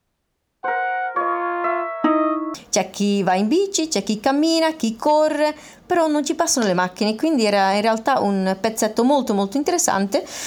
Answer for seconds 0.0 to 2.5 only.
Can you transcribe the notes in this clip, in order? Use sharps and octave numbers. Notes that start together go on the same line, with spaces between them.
A#4 C5 F#5
F4 C#5 D#5
E5
D#4 E4 D#5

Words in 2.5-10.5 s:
c'è chi va in bici, c'è chi cammina, chi corre, però non ci passano le macchine, quindi era in realtà un pezzetto molto molto interessante